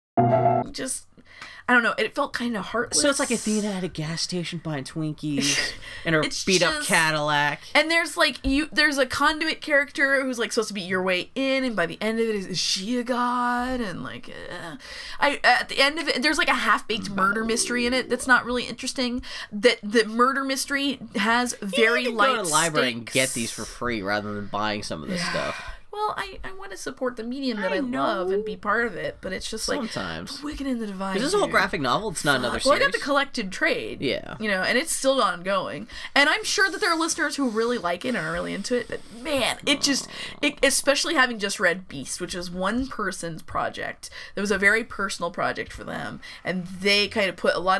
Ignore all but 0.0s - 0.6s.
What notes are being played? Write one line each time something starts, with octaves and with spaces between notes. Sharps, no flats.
B2 F5
E5
F5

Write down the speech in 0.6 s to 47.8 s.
Just I don't know. It felt kind of heartless. so it's like Athena at a gas station buying Twinkies in her It's beat up Cadillac. And there's like you there's a conduit character who's like supposed to be your way in and by the end of it is, is she a god and like uh, I at the end of it there's like a half-baked murder mystery in it that's not really interesting that the murder mystery has very you light go to the library and get these for free rather than buying some of this stuff. Well, I, I want to support the medium that I I, love and be part of it, but it's just like Sometimes. Wicked and the Divine. Is this is a whole graphic novel? It's not another Well, I series. got the collected trade. Yeah. You know, and it's still ongoing. And I'm sure that there are listeners who really like it and are really into it. But man, it just, it, especially having just read Beast, which is one person's project. It was a very personal project for them, and they kind of put a lot